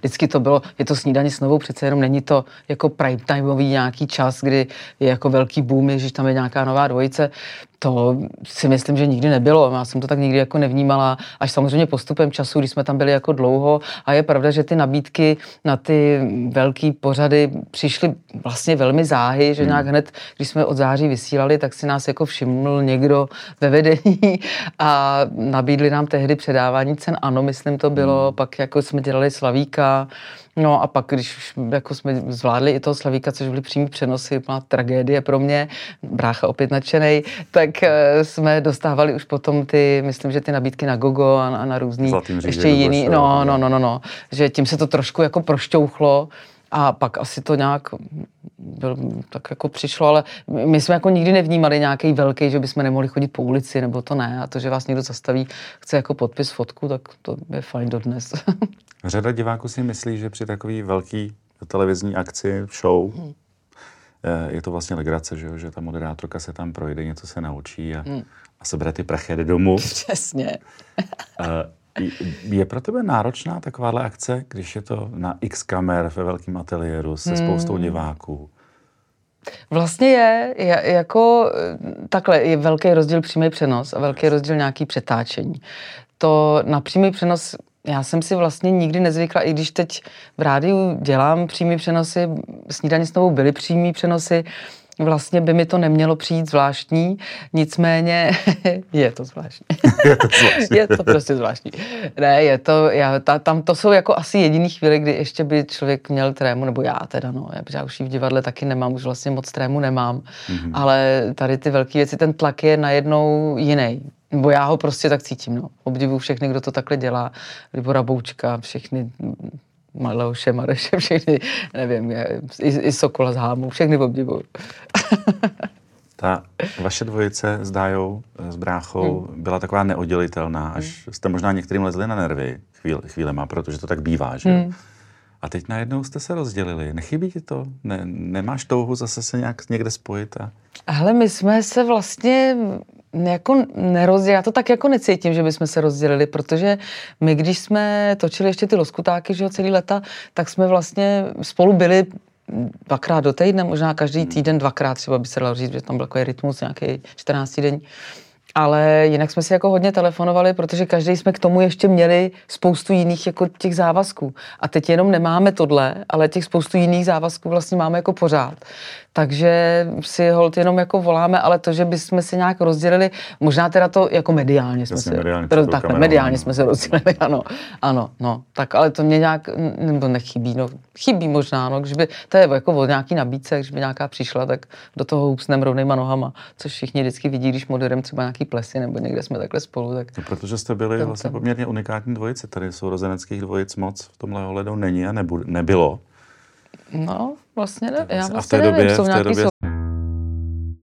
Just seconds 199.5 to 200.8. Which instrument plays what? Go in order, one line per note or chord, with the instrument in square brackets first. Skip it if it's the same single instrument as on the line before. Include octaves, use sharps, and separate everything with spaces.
[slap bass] E2